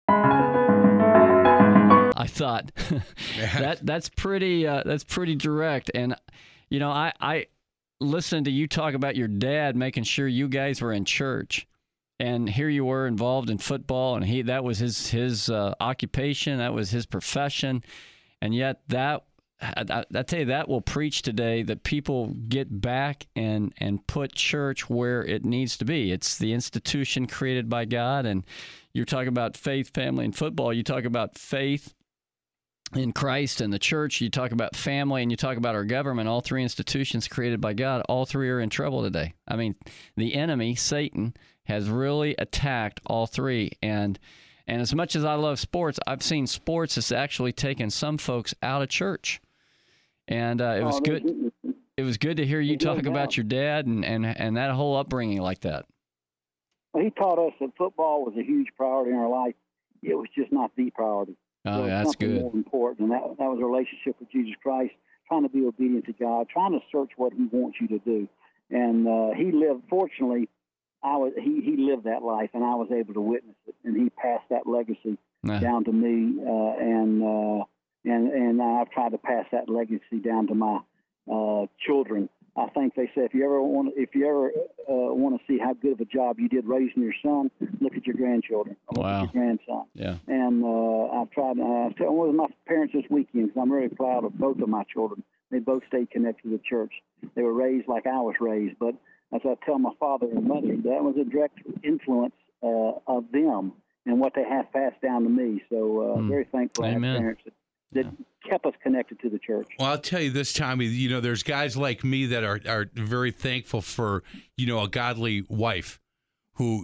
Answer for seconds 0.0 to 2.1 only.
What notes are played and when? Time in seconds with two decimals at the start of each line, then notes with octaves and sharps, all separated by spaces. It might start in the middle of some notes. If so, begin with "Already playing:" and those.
0.08 G#3 B5
0.24 C#3
0.31 G#5
0.39 B3
0.54 B3
0.68 G#2
0.84 G#2
1.00 A3
1.15 F#2
1.30 F#2
1.45 B3 G#5
1.60 G#2
1.75 G#2
1.90 B3 C#6